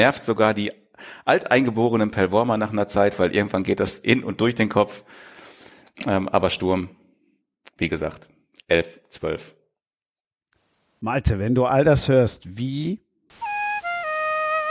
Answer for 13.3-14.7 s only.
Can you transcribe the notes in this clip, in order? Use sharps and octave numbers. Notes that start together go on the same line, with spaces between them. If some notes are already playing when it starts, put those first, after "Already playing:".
A#5
G#5
F5
D#5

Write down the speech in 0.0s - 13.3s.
nervt sogar die alteingeborenen Pellwormer nach einer Zeit, weil irgendwann geht das in und durch den Kopf. Ähm, aber Sturm, wie gesagt, 11, 12. Malte, wenn du all das hörst, wie